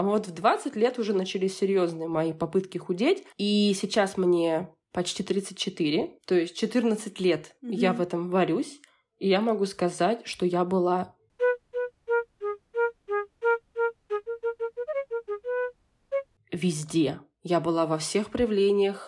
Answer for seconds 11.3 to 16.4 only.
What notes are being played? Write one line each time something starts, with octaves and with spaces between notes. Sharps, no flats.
B4
B4
A#4
G#4
A#4
G#4
A#4
A#4
G#4
A#4
A#4
A#4
B4
D#5
C#5
A#4
G#4
B4
C#5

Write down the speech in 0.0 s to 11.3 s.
вот в 20 лет уже начались серьезные мои попытки худеть. И сейчас мне почти 34, то есть 14 лет mm-hmm. я в этом варюсь. И я могу сказать, что я была